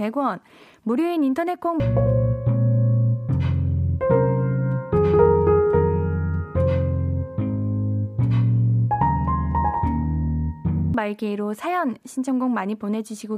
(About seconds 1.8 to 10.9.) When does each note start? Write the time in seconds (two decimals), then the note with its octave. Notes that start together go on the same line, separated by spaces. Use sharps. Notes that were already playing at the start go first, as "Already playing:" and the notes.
Already playing: C2 A#2 F#3 C#5
1.97 C#5
2.06 C5
2.46 A#2 G#3 C4
3.29 F2 C3 D#3
4.01 C5
4.10 C3 F#3 C#4 A#4
4.92 F2 D#3 F#3 G#4
5.13 G#4
5.19 A#4
5.47 G#4
5.73 F2 D#3 F#3 A#4
6.55 F2 C3 D#3 C5
7.38 G#2 F3 C4
8.18 A#2 F#3 C#4
8.91 G#5
9.01 D#2 C#3 F#3 A#5
9.27 C6
9.55 A#5
9.64 G#5
9.74 A#5
9.83 D#2 D#3 A#3 C#4
10.65 F2 D#3 F#3 A#3